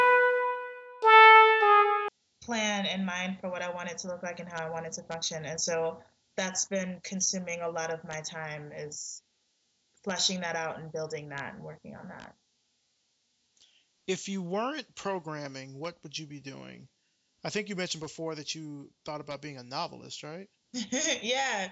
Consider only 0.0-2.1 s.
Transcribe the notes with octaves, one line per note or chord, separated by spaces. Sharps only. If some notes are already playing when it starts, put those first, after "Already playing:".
Already playing: B4
A4
G#4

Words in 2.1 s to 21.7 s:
plan in mind for what I want it to look like and how I want it to function. And so that's been consuming a lot of my time is fleshing that out and building that and working on that if you weren't programming, what would you be doing? I think you mentioned before that you thought about being a novelist, right? yeah.